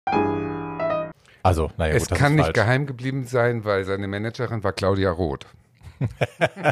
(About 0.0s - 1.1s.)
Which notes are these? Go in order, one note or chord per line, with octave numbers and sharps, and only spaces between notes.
G5
A1 G2 E3 G#4 G#5
E5
D#5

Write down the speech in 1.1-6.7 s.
also, naja, es gut, kann nicht falsch. geheim geblieben sein, weil seine Managerin war Claudia Roth.